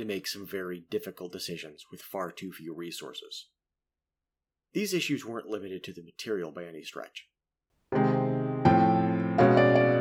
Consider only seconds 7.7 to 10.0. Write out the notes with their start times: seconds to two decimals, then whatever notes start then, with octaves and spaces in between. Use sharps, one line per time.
7.92 C3 D#3 G#3 C4
8.65 A2 F3 A3 C4 G5
9.38 B2 G#3 C#4 F5
9.57 D5
9.75 D5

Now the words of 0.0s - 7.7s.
to make some very difficult decisions with far too few resources. These issues weren't limited to the material by any stretch.